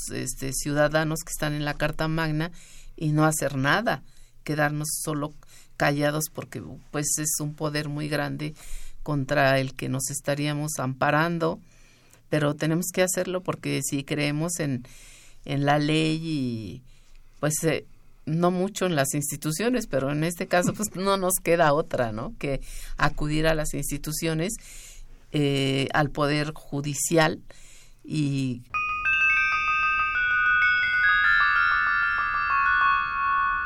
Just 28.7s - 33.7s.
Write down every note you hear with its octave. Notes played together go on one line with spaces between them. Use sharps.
D#6 D#7
D#6
G6 E7
F7
G6 E7
C#7
G6 D7
D#6
D#6
D#6
D#6
F#6
F#6
F#6
F#6 C#7
F#6
C7
F#6
G#6
D#6
F6 A6
D6
F6
D6
D6
F6
D6
D6
C#6
F#6
C#6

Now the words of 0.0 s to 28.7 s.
este, ciudadanos que están en la Carta Magna y no hacer nada, quedarnos solo callados porque pues es un poder muy grande contra el que nos estaríamos amparando, pero tenemos que hacerlo porque si creemos en, en la ley y pues eh, no mucho en las instituciones, pero en este caso pues no nos queda otra, ¿no? Que acudir a las instituciones, eh, al poder judicial y